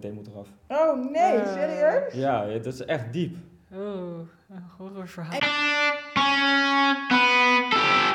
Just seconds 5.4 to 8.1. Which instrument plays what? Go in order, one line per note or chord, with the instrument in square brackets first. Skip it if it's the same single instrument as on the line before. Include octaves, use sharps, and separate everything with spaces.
[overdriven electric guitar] D4
C#4
B3
G4 A4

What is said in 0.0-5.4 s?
teen moet eraf. Oh nee, Eh. serieus? Ja, ja, dat is echt diep. Oh, een horrorverhaal.